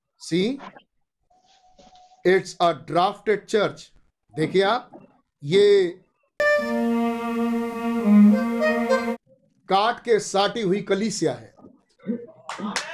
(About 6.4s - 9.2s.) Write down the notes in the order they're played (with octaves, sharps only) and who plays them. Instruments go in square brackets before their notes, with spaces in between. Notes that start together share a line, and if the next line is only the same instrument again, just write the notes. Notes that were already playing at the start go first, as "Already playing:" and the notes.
Already playing: [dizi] D5
[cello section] A#3
A#3
G#3
[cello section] A#3 [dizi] C5
[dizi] D#5
C5